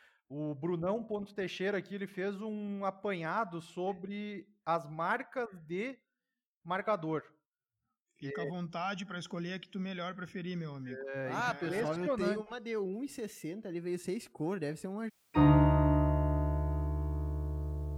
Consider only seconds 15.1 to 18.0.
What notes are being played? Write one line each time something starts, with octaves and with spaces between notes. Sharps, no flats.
D2 D#4 A#5 D#7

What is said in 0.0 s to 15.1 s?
O Brunão Ponto Teixeira aqui ele fez um apanhado sobre as marcas de marcador. Fica à vontade para escolher a que tu melhor preferir, meu amigo. É, ah, pessoal, eu tenho uma de 1,60, ele veio 6 cor, deve ser um